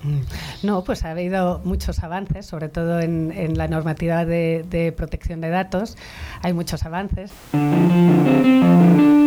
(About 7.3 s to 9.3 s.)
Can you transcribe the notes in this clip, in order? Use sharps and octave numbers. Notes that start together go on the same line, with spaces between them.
D3
F3
F3
D3
C4
C4
F3
D3
D4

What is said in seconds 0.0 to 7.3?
Mm. No, pues ha habido muchos avances, sobre todo en, la normativa de, protección de datos. Hay muchos avances,